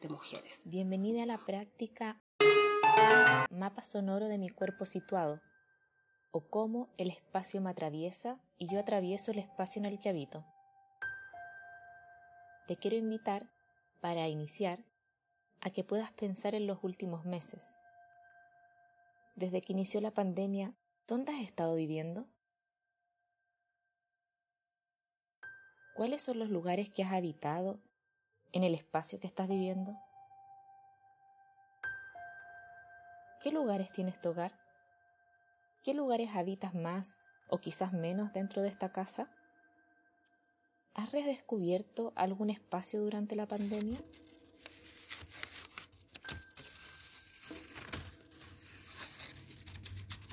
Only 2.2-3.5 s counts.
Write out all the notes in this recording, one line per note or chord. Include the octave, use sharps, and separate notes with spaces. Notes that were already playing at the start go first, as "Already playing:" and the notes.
G#4
A5
A3
B3
C3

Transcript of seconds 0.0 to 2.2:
de mujeres. Bienvenida a la práctica